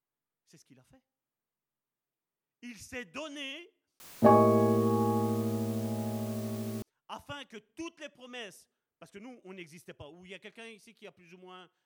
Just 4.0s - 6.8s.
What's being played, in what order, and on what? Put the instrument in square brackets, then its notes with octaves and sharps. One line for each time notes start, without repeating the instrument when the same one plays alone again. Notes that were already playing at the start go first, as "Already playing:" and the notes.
[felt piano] A2 A#3 G4 D#5 G#5 C#6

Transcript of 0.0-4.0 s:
C'est ce qu'il a fait. Il s'est donné